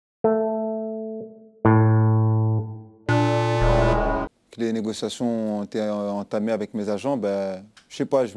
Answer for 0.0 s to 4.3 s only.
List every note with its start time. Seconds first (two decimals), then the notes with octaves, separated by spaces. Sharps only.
0.24 A3
1.65 A2
3.09 A#2 D4 A4 D5
3.61 D#1 F#2 A2 G#3